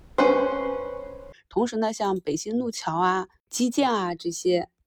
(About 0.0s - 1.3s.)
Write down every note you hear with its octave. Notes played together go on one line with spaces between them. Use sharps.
C#4 B4 C5